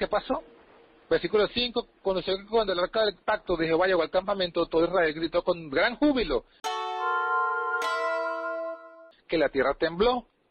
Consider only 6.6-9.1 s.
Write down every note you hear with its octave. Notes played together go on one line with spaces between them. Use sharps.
F#4 A4
A#4 C6 F6
E4 E5